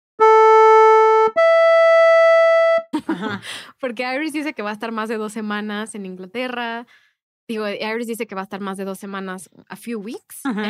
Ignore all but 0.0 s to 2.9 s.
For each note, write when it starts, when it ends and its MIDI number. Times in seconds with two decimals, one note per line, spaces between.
0.20 1.27 69
1.37 2.77 76